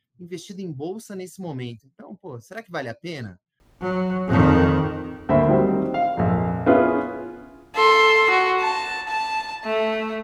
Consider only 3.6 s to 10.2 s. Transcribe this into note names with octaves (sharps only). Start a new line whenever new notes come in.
F#3
F2 D#3
D2 A#3 C5 E5 B5
D#3 F#3 G3 C4
F5
A#1 F2
B3 C#4 E4 F4 G#4 B4
A4 C6
F#4
A5
A5
A3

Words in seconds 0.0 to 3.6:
investido em bolsa nesse momento. Então, pô, será que vale a pena?